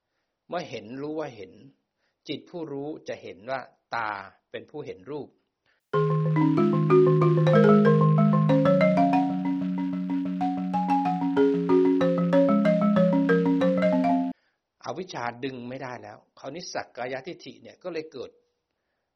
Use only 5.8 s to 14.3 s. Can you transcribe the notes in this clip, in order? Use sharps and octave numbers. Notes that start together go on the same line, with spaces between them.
D#3 G#4
D#3
D#3
D#4
C#4
G#3 F4
D#3
C#4 F#4
D#3
D#3 F4
D#3
C5
G#3 A#4
G#4
G#3
D#3 A#4
D#3
G#3
D#3
C#4 C5
F#3 C#5
F#3 D#5
C#4 F5
C#4 F#5
F#3
C#4
F#3
C#4
F#3
C#4
F#3
C#4 F#5
F#3
F#3 G#5
C#4 G#5
F3 F#5
C#4
C#4 G#4
F3
C#4 F#4
C#4
F3 C5
F3
C#4 C#5
G#3
F3 D#5
G#3
F3 C#5
C#4
F3 A#4
C#4
F#3 C5
F#3 D#5
C4
F5
C4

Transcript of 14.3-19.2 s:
อวิชชาดึงไม่ได้แล้วคราวนี้สักกายทิฏฐิเนี่ยก็เลยเกิด